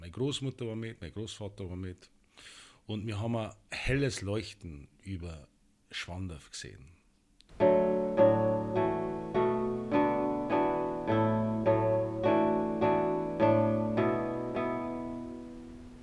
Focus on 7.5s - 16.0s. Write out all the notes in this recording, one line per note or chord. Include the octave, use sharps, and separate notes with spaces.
D3 F#3 A3
A2 F#3 D4 F#4
E3 A3 F#4
B2 A3 F#4
D3 B3 D4 F#4
E3 B3 D4 F#4
A2 A3 E4
A2 F#3 A3
E3 A3 D4 F#4
E3 B3 D4 F#4
A2 A3 D4
B2 B3 E4
B2 B3 E4